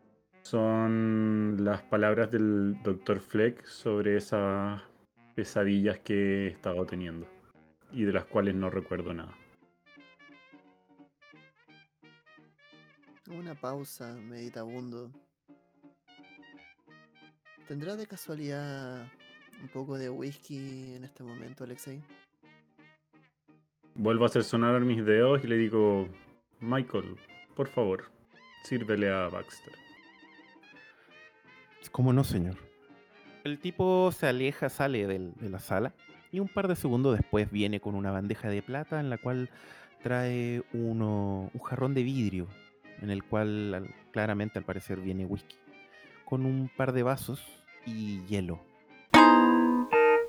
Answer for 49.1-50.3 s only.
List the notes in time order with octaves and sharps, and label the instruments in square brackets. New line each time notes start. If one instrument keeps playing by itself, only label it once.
[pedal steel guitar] B3 A#5 [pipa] D#4 G#4 C5 [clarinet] E4
[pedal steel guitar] D#4 A5 [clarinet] A#4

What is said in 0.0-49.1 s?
son las palabras del Dr. Fleck sobre esas pesadillas que he estado teniendo y de las cuales no recuerdo nada. Una pausa, meditabundo. ¿Tendrá de casualidad un poco de whisky en este momento, Alexei? Vuelvo a hacer sonar mis dedos y le digo, Michael, por favor, sírvele a Baxter. ¿Cómo no, señor? El tipo se aleja, sale del- de la sala y un par de segundos después viene con una bandeja de plata en la cual trae uno, un jarrón de vidrio en el cual al- claramente al parecer viene whisky, con un par de vasos y hielo.